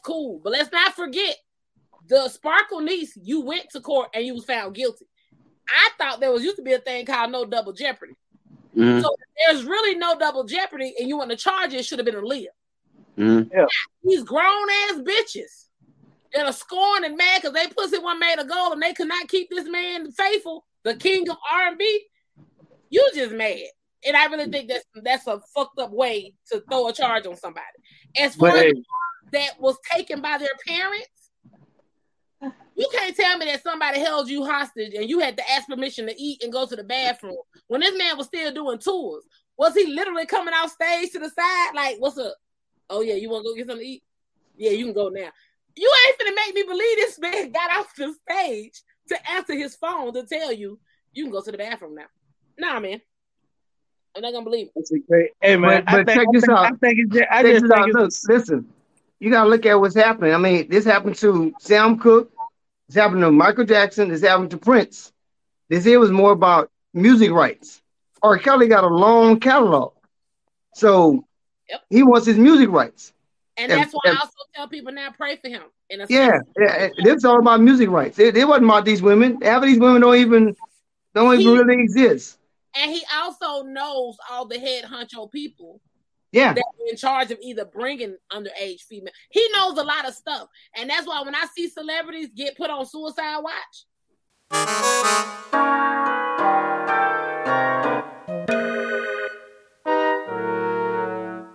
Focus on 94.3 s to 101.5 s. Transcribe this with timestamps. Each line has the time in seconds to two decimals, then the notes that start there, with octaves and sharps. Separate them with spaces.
94.53 D#3 G#4 D5
94.65 G#3 A3
94.82 B3 C#5
95.03 G#3 A3 D#6
95.52 A#3 C#4 D#4 C#5
96.06 B4
96.38 D#3 G3 F4
96.87 G4 A4 G5
97.45 C3 A#4 C#5 A#5
97.83 D3 A#3 B4
98.28 F3 D#5
98.48 A#3 G#4 C5 D#5 E5 F#6 D#7
99.86 D#4 G4 B4 A#5
100.28 A2 F#3 A#4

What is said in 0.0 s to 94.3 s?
cool. But let's not forget the Sparkle niece, you went to court and you was found guilty. I thought there was used to be a thing called no double jeopardy. Mhm, So there's really no double jeopardy, and you want to charge it, should have been Aaliyah. mhm. These grown ass bitches that are scorned and mad because they pussy one made a goal and they could not keep this man faithful, the king of R and B. You just mad, and I really think that's that's a fucked up way to throw a charge on somebody. As far But as hey, that was taken by their parents. You can't tell me that somebody held you hostage and you had to ask permission to eat and go to the bathroom when this man was still doing tours. Was he literally coming off stage to the side? Like, what's up? Oh yeah, you want to go get something to eat? Yeah, you can go now. You ain't finna make me believe this man got off the stage to answer his phone to tell you you can go to the bathroom now. Nah, man, I'm not gonna believe it. that's a great. Hey man, But- I but think, check this out. I think it's just, I Check just this think out. it's Look, listen. You gotta look at what's happening. I mean, this happened to Sam Cooke. This happened to Michael Jackson. This happened to Prince. This here was more about music rights. R. Kelly got a long catalog, so Yep. he wants his music rights. And And- that's why and- I also tell people now pray for him. Yeah, yeah. It's all about music rights. It, it wasn't about these women. Half of these women don't even don't even He- really exist. And he also knows all the head honcho people Yeah, that are in charge of either bringing underage female. He knows a lot of stuff, and that's why when I see celebrities get put on suicide watch,